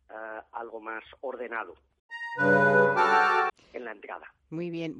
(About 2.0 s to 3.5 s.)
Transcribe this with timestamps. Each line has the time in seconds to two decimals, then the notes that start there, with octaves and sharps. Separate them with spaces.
2.10 A#5
2.37 G2 C#3 B4
2.96 F#4 A4 G5 A5 D6 F6